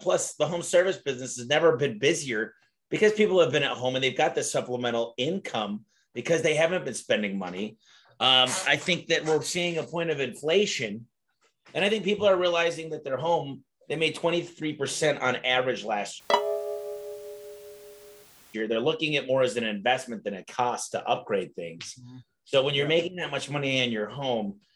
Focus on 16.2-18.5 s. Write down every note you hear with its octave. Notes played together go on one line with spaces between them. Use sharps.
G#4 D5 E5 B5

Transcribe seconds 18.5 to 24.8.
year. They're looking at more as an investment than a cost to upgrade things. Mm-hmm. So when you're making that much money in your home,